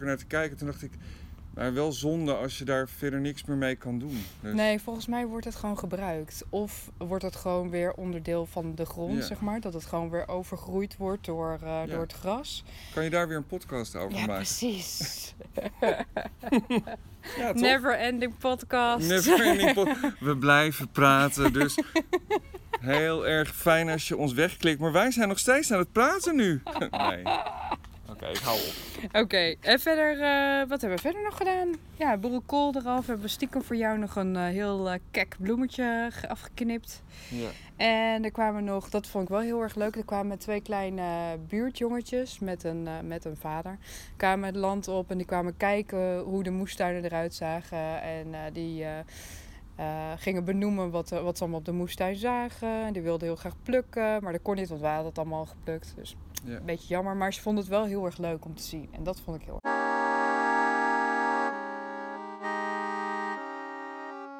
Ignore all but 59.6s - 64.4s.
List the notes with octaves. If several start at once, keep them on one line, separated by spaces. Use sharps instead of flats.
A#3 C#4 D#4 G4 C#5
G#3 D#4 G4
D#4 D#5
C#4 G4